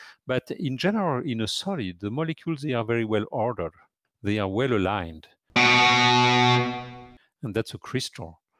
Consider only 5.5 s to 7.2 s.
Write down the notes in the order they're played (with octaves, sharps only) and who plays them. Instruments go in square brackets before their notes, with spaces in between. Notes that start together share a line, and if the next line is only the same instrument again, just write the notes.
[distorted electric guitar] B2 F#4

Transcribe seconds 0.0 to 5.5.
But in general, in a solid, the molecules, they are very well ordered. They are well aligned.